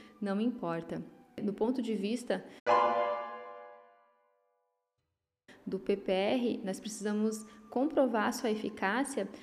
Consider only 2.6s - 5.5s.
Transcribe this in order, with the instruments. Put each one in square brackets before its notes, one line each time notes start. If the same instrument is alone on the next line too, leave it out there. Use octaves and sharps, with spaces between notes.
[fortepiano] B4 D5 F5 G#5 B5 C6